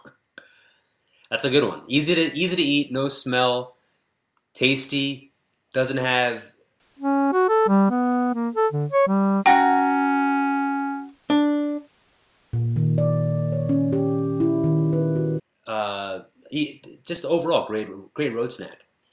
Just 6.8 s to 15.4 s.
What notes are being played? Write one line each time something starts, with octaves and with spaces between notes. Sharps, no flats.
C#4
F#4
A4
G3
B3
A#3
A4
D3
C#5
G3
C#4 F#4 F#5 G5 A#5
D4
A#2
D#3
D5
C#5
C#4
G4
E4
D#3
B4
F#4